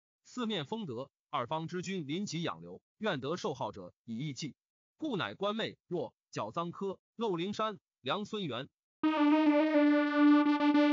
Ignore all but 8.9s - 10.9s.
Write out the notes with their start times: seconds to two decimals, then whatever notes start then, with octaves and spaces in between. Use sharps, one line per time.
9.03 D#4
9.17 D4
9.32 D#4
9.46 D4
9.60 D#4
9.74 D4
10.45 D4
10.60 D4
10.74 D4